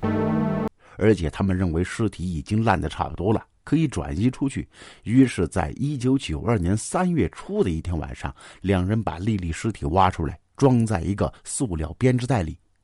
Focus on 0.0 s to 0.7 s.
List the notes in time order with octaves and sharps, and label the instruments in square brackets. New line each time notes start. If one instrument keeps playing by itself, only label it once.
[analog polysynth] G2 D#3 A3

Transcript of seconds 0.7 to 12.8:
而且他们认为尸体已经烂得差不多了，可以转移出去。于是，在一九九二年三月初的一天晚上，两人把丽丽尸体挖出来，装在一个塑料编织袋里，